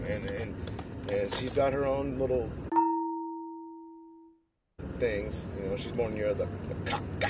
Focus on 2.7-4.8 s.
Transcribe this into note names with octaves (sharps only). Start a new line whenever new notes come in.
E4 A#5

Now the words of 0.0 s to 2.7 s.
And and and she's got her own little